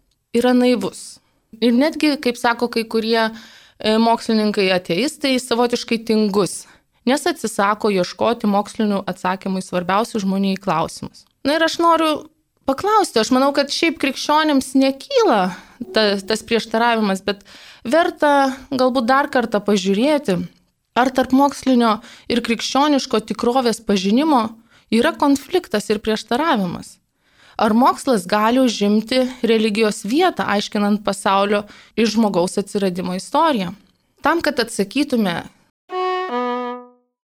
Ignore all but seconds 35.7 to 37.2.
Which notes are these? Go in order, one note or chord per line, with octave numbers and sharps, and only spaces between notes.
F#4
B3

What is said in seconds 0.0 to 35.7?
yra naivus. Ir netgi, kaip sako kai kurie mokslininkai ateistai savotiškai tingus, nes atsisako ieškoti mokslinių atsakymų į svarbiausius žmoniai klausimus. Na ir aš noriu paklausti, aš manau, kad šiaip krikščionėms nekyla ta, tas prieštaravimas, bet verta galbūt dar kartą pažiūrėti, ar tarp mokslinio ir krikščioniško tikrovės pažinimo yra konfliktas ir prieštaravimas. Ar mokslas gali užimti religijos vietą, aiškinant pasaulio ir žmogaus atsiradimo istoriją? Tam, kad atsakytume